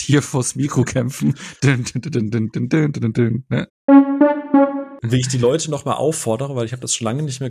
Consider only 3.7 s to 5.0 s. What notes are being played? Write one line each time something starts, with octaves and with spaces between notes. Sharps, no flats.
C#4
D4
C#4